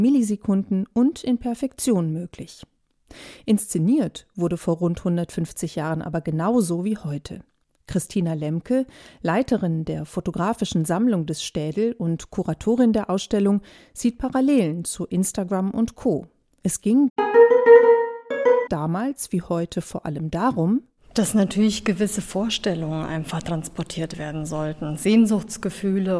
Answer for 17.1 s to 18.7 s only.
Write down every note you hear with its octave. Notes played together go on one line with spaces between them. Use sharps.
G#4
A#4
B4
A#4
B4
A#4
C#5
B4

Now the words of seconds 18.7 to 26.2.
damals wie heute vor allem darum, dass natürlich gewisse Vorstellungen einfach transportiert werden sollten, Sehnsuchtsgefühle.